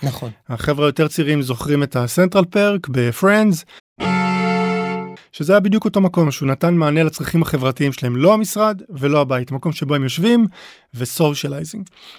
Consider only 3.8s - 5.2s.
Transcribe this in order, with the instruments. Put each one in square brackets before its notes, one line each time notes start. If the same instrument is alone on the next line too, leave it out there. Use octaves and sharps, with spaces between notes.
[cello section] C#3 F#3 A4 F5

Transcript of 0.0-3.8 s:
נכון. החבר'ה יותר צעירים זוכרים את הסנטרל פרק בפרנדס